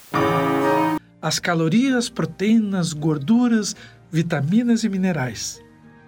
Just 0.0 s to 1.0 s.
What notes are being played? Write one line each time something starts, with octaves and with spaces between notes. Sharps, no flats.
A1 C#3 B5 D6
D#4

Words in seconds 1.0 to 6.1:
as calorias, proteínas, gorduras, vitaminas e minerais.